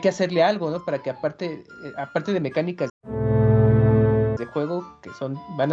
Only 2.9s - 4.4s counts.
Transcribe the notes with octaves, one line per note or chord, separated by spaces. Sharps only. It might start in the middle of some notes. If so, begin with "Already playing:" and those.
C#2 A2 C3 A3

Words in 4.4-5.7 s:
de juego que son, van